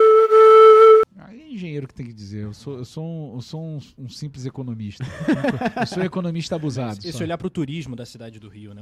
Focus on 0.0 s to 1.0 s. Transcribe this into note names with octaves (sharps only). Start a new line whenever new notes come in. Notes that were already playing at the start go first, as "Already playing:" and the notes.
Already playing: A4
A4